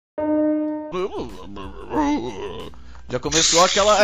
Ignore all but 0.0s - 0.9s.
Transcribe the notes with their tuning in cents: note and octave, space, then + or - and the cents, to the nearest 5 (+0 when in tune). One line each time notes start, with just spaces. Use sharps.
D#4 -35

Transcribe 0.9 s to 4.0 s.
não. Já começou aquela.